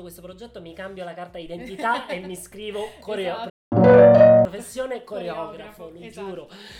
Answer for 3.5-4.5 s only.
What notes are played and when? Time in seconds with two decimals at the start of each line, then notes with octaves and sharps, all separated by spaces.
3.72 A#2 F#3
3.84 B4
3.93 D5
4.14 D#5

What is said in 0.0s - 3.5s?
questo progetto mi cambio la carta d'identità e mi scrivo coreo- Esatto.